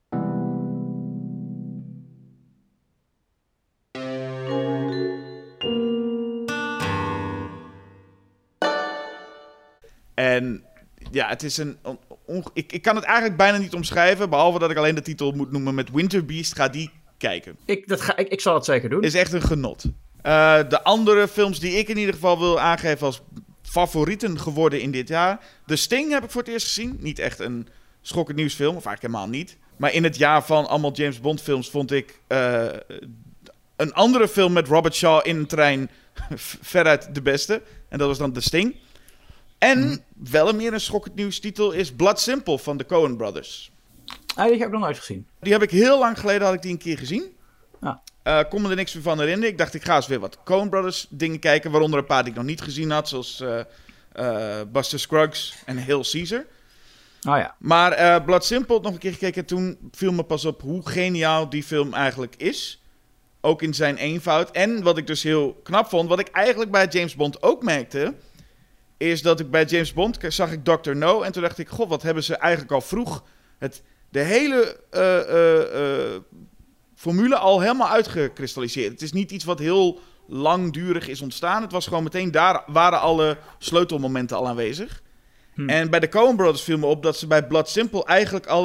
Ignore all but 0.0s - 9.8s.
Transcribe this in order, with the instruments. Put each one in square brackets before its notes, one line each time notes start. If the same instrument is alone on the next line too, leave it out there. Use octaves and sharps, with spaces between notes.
[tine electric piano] C3 E3 G3 G#3 B3
[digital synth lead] C3
[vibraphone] C#4 A#4 G#5
F#4 A4
[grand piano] A#3 B3 F7
[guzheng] D4
E2 G2
[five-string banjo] A4 D5 F#5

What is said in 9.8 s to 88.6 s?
En ja, het is een. on- ik, ik kan het eigenlijk bijna niet omschrijven, behalve dat ik alleen de titel moet noemen met Winter Beast. Ga die kijken. Ik, dat ga, ik, ik zal het zeker doen. Is echt een genot. Eh, de andere films die ik in ieder geval wil aangeven als favorieten geworden in dit jaar. The Sting heb ik voor het eerst gezien. Niet echt een schokkend nieuwsfilm, of eigenlijk helemaal niet. Maar in het jaar van allemaal James Bond films vond ik eh, een andere film met Robert Shaw in een trein veruit de beste. En dat was dan The Sting. En wel een meer een schokkend nieuwstitel is Blood Simple van de Coen Brothers. Ah, die heb ik nog nooit gezien. Die heb ik heel lang geleden had ik die een keer gezien. Ja. Eh, kon me er niks meer van herinneren. Ik dacht, ik ga eens weer wat Coen Brothers dingen kijken. Waaronder een paar die ik nog niet gezien had. Zoals eh, eh, Buster Scruggs en Hail Caesar. Oh ja. Maar Blood Simple nog een keer gekeken. En toen viel me pas op hoe geniaal die film eigenlijk is. Ook in zijn eenvoud. En wat ik dus heel knap vond. Wat ik eigenlijk bij James Bond ook merkte. Is dat ik bij James Bond zag ik Dr. No. En toen dacht ik, god, wat hebben ze eigenlijk al vroeg. Het, de hele formule al helemaal uitgekristalliseerd. Het is niet iets wat heel langdurig is ontstaan. Het was gewoon meteen, daar waren alle sleutelmomenten al aanwezig. Hm. En bij de Coen Brothers viel me op dat ze bij Blood Simple eigenlijk al